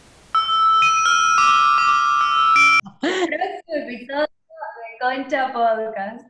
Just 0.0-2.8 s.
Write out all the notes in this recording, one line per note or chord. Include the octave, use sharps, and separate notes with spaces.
E6
D#7
F6
D6
D6
E6
D7